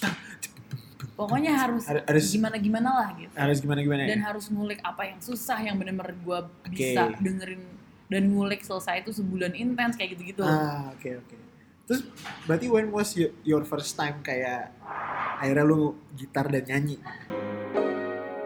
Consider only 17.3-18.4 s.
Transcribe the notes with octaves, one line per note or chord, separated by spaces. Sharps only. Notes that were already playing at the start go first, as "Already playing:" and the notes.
Already playing: G#2 E3 G3 C4
G#3 C#4 F#4 A#4 D#5